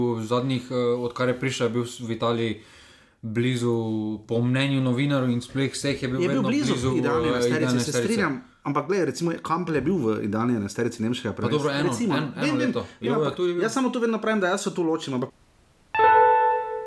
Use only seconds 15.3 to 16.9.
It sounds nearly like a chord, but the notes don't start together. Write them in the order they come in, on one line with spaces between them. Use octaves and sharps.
A5 A4 B4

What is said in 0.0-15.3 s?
v zadnjih, eh, odkar je prišel, je bil v Italiji blizu, po mnenju novinarjev in sploh vseh je bil, je bil blizu, blizu idealne eh, idealne se strinjam. Ampak, gledaj, recimo, Kampel je bil v idealni nesterici nemškega Pa eno- recimo, en- eno vem, leto. Ja, Jo, ampak tudi jaz samo to vedno pravim, da jaz se tu ločim, ampak